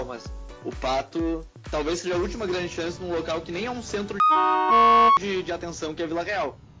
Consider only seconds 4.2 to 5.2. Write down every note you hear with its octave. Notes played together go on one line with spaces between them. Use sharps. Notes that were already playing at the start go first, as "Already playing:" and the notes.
Already playing: D#6
D#4 F#4
A#3 C#6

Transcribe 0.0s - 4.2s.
mas o Pato talvez seja a última grande chance num local que nem é um centro